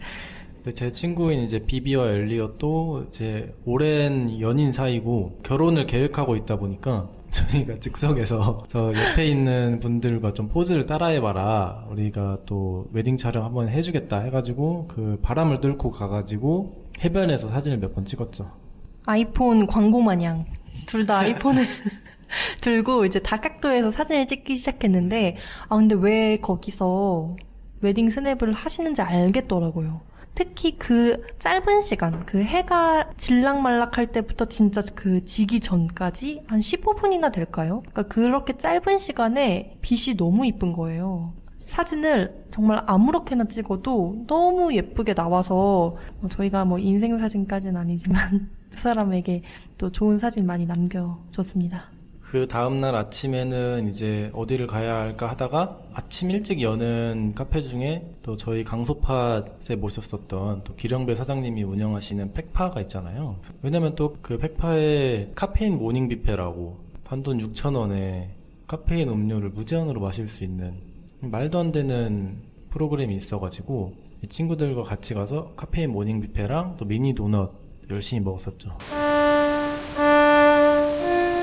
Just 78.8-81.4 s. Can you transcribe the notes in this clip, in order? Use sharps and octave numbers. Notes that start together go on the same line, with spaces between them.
D4
D4
F4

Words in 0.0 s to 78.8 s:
근데 제 친구인 이제 비비와 엘리엇도 이제 오랜 연인 사이고 결혼을 계획하고 있다 보니까 저희가 즉석에서 저 옆에 있는 분들과 좀 포즈를 따라해봐라. 우리가 또 웨딩 촬영 한번 해주겠다 해가지고 그 바람을 뚫고 가가지고 해변에서 사진을 몇 번 찍었죠. 아이폰 광고 마냥 둘 다 아이폰을 들고 이제 다각도에서 사진을 찍기 시작했는데 아 근데 왜 거기서 웨딩 스냅을 하시는지 알겠더라고요. 특히 그 짧은 시간, 그 해가 질락말락할 때부터 진짜 그 지기 전까지 한 15분이나 될까요? 그러니까 그렇게 짧은 시간에 빛이 너무 이쁜 거예요. 사진을 정말 아무렇게나 찍어도 너무 예쁘게 나와서 뭐 저희가 뭐 인생 사진까지는 아니지만 두 사람에게 또 좋은 사진 많이 남겨줬습니다. 그 다음날 아침에는 이제 어디를 가야 할까 하다가 아침 일찍 여는 카페 중에 또 저희 강소팟에 모셨었던 또 기령배 사장님이 운영하시는 팩파가 있잖아요. 왜냐면 또 그 팩파에 카페인 morning 뷔페라고 단돈 6,000원에 카페인 음료를 무제한으로 마실 수 있는 말도 안 되는 프로그램이 있어가지고 이 친구들과 같이 가서 카페인 morning 뷔페랑 또 미니 도넛 열심히 먹었었죠.